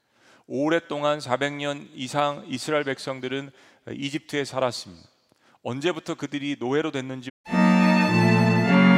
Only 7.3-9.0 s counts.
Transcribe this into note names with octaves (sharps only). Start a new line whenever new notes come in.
F#3 A#3 D#4 A5
A#2 F3 A3
C#3 F#3 A#3 C#4 F5